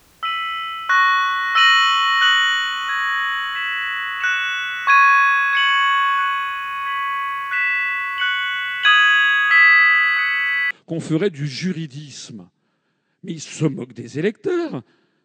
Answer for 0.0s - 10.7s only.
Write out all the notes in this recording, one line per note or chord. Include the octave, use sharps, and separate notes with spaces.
E6 B6 D#7 F#7
C#6 F#6 A#6
E6 A#6 D#7 F#7
D#6 F#6 C#7 F#7
E6 G#6 D#7
G#6 B6 E7
F#6 A#6 C#7 E7
C#6 G#6 D#7
G#6 C#7 F#7
F#6 C#7 F#7
G#6 B6 F#7
F#6 B6 E7
F#6 C#7 F#7
D#6 G#6 D#7 F#7
E6 B6 E7
D#6 F#6 C#7 E7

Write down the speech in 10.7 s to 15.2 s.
qu'on ferait du juridisme. Mais ils se moquent des électeurs.